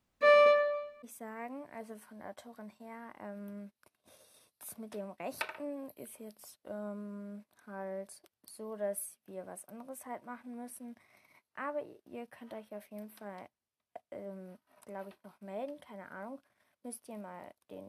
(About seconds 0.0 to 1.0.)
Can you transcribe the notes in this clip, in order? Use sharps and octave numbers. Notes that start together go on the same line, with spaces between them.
D5